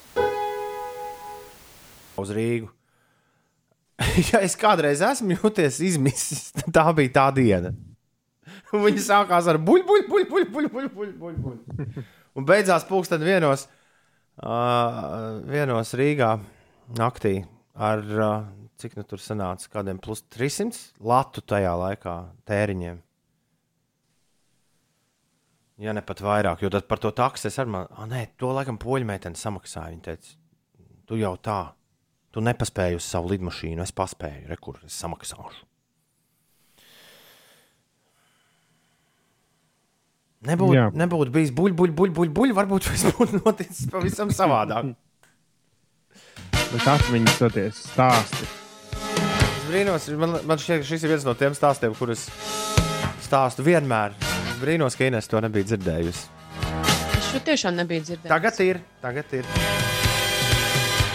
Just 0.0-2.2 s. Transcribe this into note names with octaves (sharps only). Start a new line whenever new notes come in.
G#4 B4